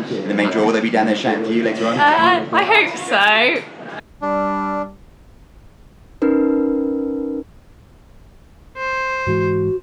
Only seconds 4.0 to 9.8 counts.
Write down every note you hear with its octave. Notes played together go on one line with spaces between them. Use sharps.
G3 D4
C#4 D#4 A#4 B4
C5
G#2 E3 G#3 F#4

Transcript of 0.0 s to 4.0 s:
uh, in the main draw. Will they be down there shouting for you later on? Uh, I hope so.